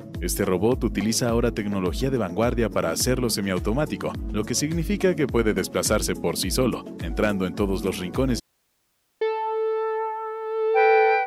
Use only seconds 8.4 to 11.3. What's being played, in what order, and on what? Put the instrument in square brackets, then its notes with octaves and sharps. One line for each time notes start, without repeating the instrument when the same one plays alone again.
[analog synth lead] A4
[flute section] B4 G5